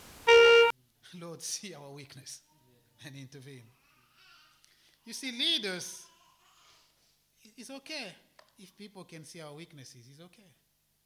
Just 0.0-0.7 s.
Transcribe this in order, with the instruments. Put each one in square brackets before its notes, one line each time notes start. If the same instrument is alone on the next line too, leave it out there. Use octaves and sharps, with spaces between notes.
[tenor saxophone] A#4